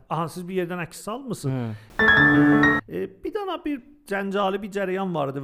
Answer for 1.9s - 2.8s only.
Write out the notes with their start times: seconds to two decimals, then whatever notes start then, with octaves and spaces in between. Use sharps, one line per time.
1.99 A3 A6
2.08 G#6
2.17 D3 A6
2.34 D3
2.52 A3
2.63 A#6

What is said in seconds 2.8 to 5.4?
E, bir dana bir cəncali bir cərəyan var idi.